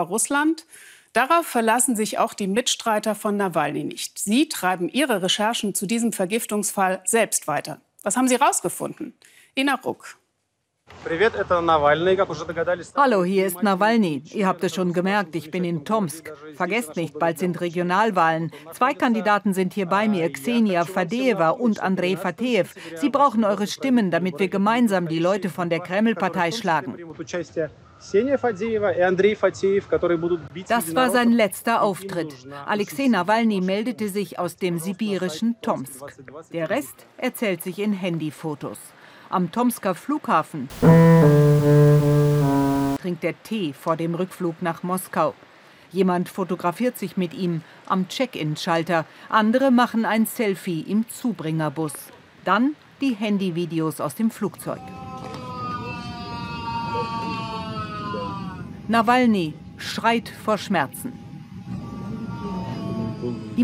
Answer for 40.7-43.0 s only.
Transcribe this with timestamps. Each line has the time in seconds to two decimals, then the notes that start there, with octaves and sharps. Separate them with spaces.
40.83 E3
41.22 D3
41.62 D3
42.03 D3
42.42 C#3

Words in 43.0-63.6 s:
trinkt er Tee vor dem Rückflug nach Moskau. Jemand fotografiert sich mit ihm am Check-in-Schalter. Andere machen ein Selfie im Zubringerbus. Dann die Handyvideos aus dem Flugzeug. Nawalny schreit vor Schmerzen. Die